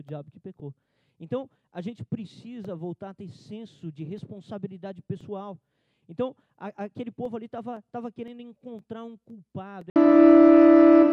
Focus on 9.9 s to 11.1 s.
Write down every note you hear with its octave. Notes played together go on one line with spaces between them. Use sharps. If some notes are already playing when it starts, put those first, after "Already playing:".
D4 E4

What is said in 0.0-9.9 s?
diabo que pecou. Então, a gente precisa voltar a ter senso de responsabilidade pessoal. Então, a, aquele povo ali estava querendo encontrar um culpado.